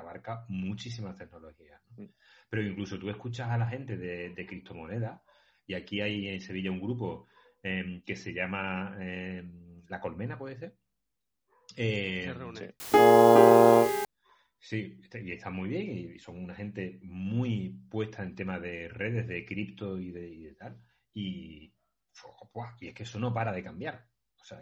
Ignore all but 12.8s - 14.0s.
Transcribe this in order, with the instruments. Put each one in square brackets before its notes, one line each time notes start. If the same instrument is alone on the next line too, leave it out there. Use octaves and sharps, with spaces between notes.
[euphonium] A#2 [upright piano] G#4
[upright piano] G4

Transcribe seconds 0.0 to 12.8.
abarca muchísimas tecnologías. ¿no? Pero incluso tú escuchas a la gente de, de criptomonedas, y aquí hay en Sevilla un grupo em, que se llama em, La Colmena, ¿puede ser? Eh,